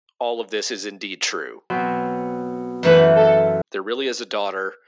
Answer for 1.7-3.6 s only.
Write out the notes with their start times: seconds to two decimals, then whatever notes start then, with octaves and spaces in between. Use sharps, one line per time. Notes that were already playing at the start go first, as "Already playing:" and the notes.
Already playing: B2 F#3 C4
2.83 F#2 E3 A3 B4
3.16 A4